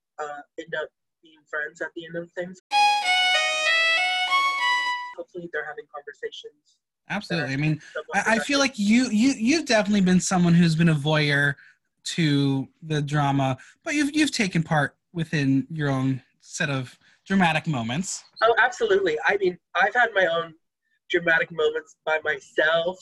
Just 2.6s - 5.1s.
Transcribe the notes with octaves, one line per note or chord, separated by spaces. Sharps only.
G#5
F#5
D#5
E5
F#5
C#6
B5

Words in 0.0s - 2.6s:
uh, end up being friends at the end of things.